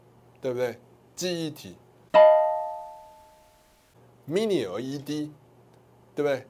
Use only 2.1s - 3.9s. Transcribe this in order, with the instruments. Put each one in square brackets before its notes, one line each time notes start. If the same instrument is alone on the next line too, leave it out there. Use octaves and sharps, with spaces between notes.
[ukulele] D#5 F5 A5 B5